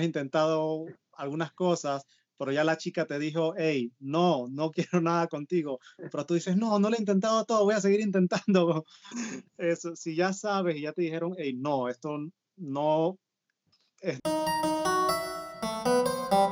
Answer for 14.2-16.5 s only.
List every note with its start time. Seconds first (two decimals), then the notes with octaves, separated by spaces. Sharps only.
14.25 D#4
14.47 A#5
14.63 D#4
14.85 F#4
15.09 E5
15.63 A3
15.86 B3
16.06 C5
16.32 G3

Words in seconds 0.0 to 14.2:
intentado algunas cosas, pero ya la chica te dijo, hey, no, no quiero nada contigo, pero tú dices, no, no lo he intentado todo, voy a seguir intentando. Eso, si ya sabes y ya te dijeron, hey, no, esto no es